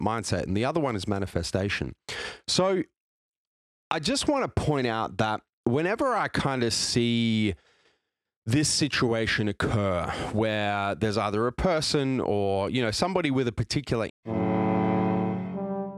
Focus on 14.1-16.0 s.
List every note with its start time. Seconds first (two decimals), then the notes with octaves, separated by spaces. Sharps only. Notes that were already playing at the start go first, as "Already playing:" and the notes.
14.28 F#2 A2 C#3
15.54 G3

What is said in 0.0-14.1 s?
mindset and the other one is manifestation. So I just want to point out that whenever I kind of see this situation occur where there's either a person or you know somebody with a particular